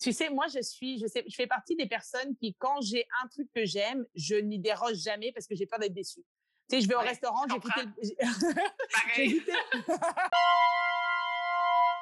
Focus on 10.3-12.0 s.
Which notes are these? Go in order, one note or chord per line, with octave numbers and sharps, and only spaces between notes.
F5 B5 C6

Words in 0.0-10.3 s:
Tu sais, moi, je suis, je sais, je fais partie des personnes qui, quand j'ai un truc que j'aime, je n'y déroge jamais parce que j'ai peur d'être déçue. Tu sais, je vais au restaurant, j'ai goûté, j'ai goûté,